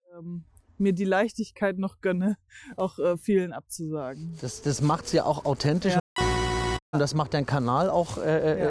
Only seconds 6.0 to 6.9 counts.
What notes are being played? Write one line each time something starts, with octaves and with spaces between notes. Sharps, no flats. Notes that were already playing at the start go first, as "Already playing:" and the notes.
A#1 F#4 B5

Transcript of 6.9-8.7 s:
und das macht deinen Kanal auch äh, Ja.